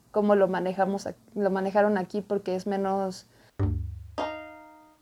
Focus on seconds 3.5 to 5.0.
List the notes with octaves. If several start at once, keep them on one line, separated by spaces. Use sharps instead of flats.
D2 G2
D#4 F5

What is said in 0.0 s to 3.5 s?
cómo lo manejamos, lo manejaron aquí porque es menos